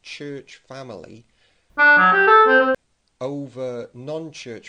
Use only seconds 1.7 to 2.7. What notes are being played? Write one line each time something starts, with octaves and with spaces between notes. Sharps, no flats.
D4
F#3
G4
A4
C4
C4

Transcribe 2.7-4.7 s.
over non-church